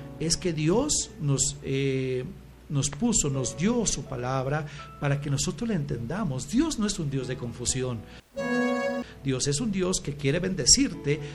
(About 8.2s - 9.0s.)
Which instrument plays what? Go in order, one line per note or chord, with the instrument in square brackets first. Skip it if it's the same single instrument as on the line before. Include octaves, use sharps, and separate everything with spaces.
[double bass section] E3 A#3 B3 [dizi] C#5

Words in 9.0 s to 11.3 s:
Dios es un Dios que quiere bendecirte